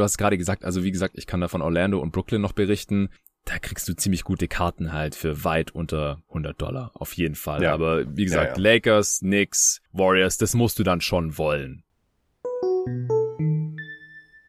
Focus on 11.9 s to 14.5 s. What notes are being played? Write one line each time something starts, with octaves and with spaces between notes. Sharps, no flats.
B4
F#4
B2
A4
D#3
A6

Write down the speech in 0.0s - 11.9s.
Du hast gerade gesagt, also wie gesagt, ich kann da von Orlando und Brooklyn noch berichten da kriegst du ziemlich gute Karten halt für weit unter 100 Dollar. Auf jeden Fall. Ja. Aber wie gesagt, ja, ja. Lakers, Knicks, Warriors, das musst du dann schon wollen.